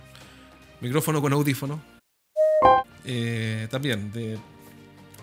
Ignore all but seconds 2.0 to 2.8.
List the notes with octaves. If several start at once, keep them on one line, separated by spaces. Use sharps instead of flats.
D#5
C5 G5 C6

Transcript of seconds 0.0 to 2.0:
Micrófono con audífono.